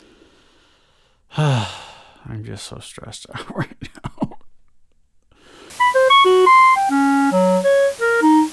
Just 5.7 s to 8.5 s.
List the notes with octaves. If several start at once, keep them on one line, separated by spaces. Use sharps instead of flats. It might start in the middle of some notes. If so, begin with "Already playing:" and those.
B5
C5
C#6
F#4
C6
G5
C#4
F#3
C#5
A#4
D#4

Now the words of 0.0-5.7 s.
I'm just so stressed out right now.